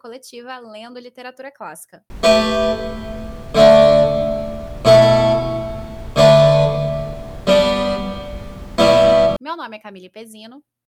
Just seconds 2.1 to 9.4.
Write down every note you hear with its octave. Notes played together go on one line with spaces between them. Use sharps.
A3 G4 B4
D3 A3 D4
B2 A3 E4 A4
D3 A3 D4 B4
G3 B3 D4
B2 G3 B3 E4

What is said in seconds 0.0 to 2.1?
coletiva Lendo Literatura Clássica.